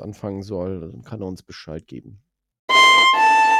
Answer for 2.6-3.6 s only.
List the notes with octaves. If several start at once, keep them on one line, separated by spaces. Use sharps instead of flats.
C6
A5